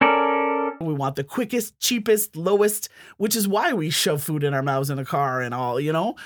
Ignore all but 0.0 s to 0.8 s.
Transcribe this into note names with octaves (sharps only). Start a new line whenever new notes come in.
C#4 A4 A#4 D5